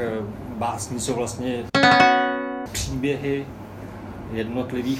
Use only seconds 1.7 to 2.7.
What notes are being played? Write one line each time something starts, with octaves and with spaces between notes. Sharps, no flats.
C#4
B3
C#4
F#4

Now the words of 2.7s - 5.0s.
příběhy jednotlivých